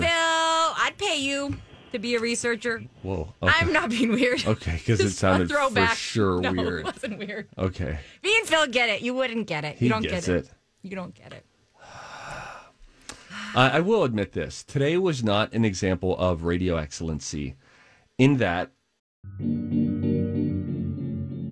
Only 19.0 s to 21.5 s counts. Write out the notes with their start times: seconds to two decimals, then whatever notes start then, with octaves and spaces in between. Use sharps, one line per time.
19.24 G2
19.39 D3 F#3 A#3 D4
19.55 G2
19.71 D3 F#3 A#3 D4
19.87 G2
20.03 D3 F#3 A#3 D4
20.18 G2
20.34 D3 F#3 A#3 D4
20.50 F#2
20.66 C#3 F3 A3 C#4
20.81 F#2
20.97 C#3 F3 A3 C#4
21.13 F#2
21.29 C#3 F3 A3 C#4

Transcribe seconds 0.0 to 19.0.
Phil. I'd pay you to be a researcher. Whoa. Okay. I'm not being weird. Okay, because it Just a sounded for throwback. sure no, weird. it wasn't weird. Okay. Me and Phil get it. You wouldn't get it. He you don't gets get it. it. You don't get it. I, I will admit this. Today was not an example of radio excellency in that